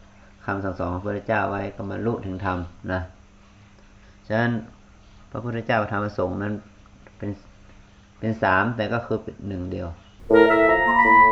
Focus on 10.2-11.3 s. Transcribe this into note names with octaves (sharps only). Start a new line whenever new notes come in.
A2 A#4
A2 E5
F3 A#5
A#3 C6
B5
A2